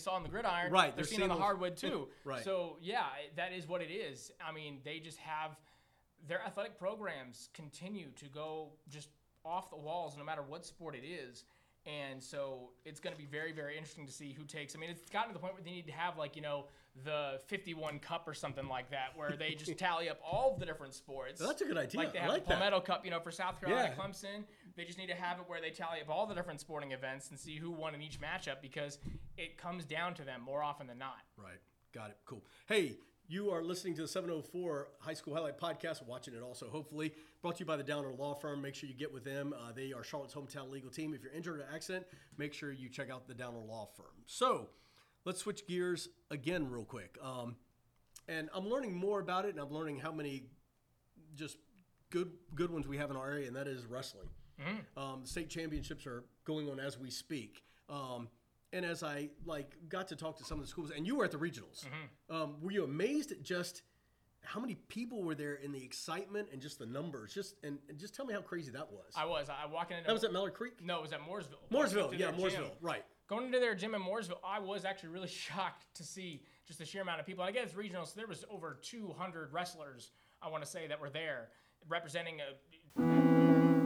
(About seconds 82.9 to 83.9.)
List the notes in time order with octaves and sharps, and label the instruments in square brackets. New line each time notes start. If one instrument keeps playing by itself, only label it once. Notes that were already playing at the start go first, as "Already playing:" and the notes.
[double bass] E3 [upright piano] B3
[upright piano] C#4
C4
C#4
C4
C#4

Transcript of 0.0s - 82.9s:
saw on the gridiron, Right, They're, they're seeing on the those- hardwood too. Right. So yeah, that is what it is. I mean, they just have their athletic programs continue to go just off the walls, no matter what sport it is. And so it's going to be very, very interesting to see who takes. I mean, it's gotten to the point where they need to have like you know the 51 Cup or something like that, where they just tally up all the different sports. That's a good idea. Like they I have like the that. Palmetto Cup, you know, for South Carolina, Yeah. Clemson. They just need to have it where they tally up all the different sporting events and see who won in each matchup because it comes down to them more often than not. Right. Got it. Cool. Hey, you are listening to the 704 High School Highlight Podcast, watching it also, hopefully. Brought to you by the Downer Law Firm. Make sure you get with them. Uh, they are Charlotte's hometown legal team. If you're injured in an accident, make sure you check out the Downer Law Firm. So let's switch gears again, real quick. Um, and I'm learning more about it, and I'm learning how many just good good ones we have in our area, and that is wrestling. Um, state championships are going on as we speak. Um, and as I like got to talk to some of the schools, and you were at the regionals, um, were you amazed at just how many people were there in the excitement and just the numbers? Just and, and just tell me how crazy that was. I was. I walking into that was at Mallard Creek. no, it was at Mooresville. Mooresville, yeah, Mooresville, gym. right. Going into their gym in Mooresville, I was actually really shocked to see just the sheer amount of people. And I guess it's regional, so there was over 200 wrestlers. I want to say that were there representing a,